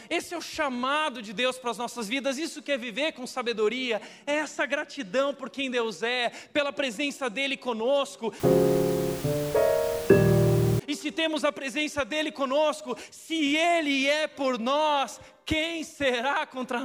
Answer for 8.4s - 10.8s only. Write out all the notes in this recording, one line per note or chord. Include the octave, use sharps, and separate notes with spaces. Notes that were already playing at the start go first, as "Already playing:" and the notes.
C#3 F3 G#3 F#4 G#4 C5
D3
A#4 C#5 D#5 E5
D#1 A#1 D#3 G3 G#6 E7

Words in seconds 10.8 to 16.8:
E se temos a presença dEle conosco, se Ele é por nós, quem será contra